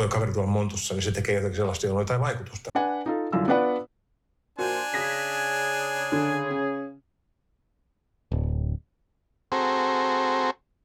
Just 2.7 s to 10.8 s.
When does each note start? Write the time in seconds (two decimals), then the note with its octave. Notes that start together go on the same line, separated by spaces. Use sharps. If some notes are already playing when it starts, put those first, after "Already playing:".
2.75 D4 B4 F#5 G#5
3.06 D#4 F4 A4
3.32 C2 F#2 D3 F4 E6
3.48 B3 D4 F4 B4 D5 F#5
4.59 A#2 D4 F#4 C5 G#5
4.94 C#3 G#4 A#6 B6
6.12 D3
6.50 C#4
8.32 D1
9.52 C4 F#4 G#4 A4 C5 A#5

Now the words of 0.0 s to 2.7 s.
tuo kaveri tuolla Montussa, niin se tekee jotakin sellaista, jolla on jotain vaikutusta.